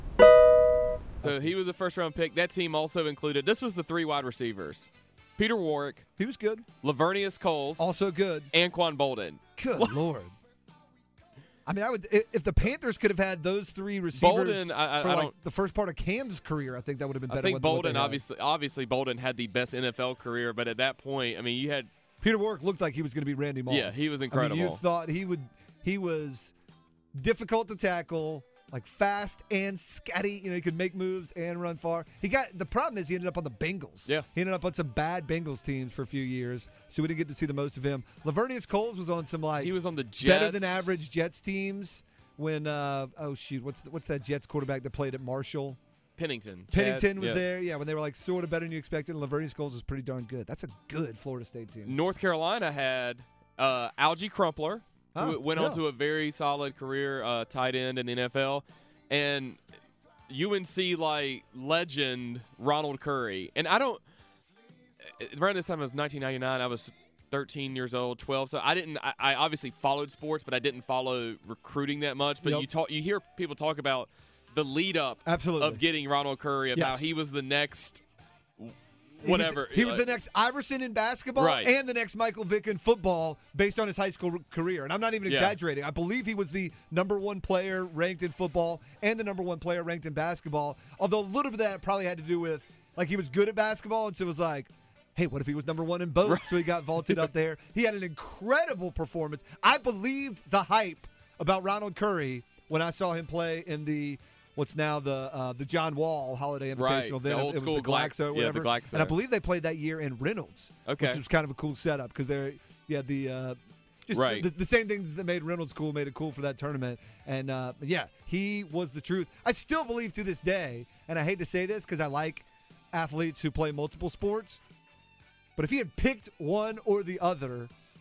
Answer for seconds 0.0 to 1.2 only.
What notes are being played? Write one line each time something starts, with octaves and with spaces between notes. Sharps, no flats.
B4 D#5